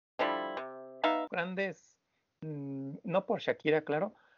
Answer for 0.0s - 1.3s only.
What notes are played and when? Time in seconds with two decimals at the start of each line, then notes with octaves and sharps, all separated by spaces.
0.19 D3 F3 G3 E4
0.57 C3
1.03 B3 D#4 E5 F5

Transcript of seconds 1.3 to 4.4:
Grandes, mm, no por Shakira, claro,